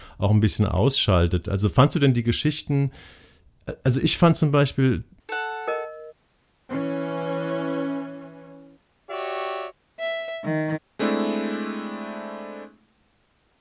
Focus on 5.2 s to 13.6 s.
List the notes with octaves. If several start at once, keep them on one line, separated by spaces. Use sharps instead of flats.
A4 F#5
A#4 D#5
E3 C#4
F#4 G4 C#5 D5 E5
E5
D#3
G#3 A3 C4 D4 E4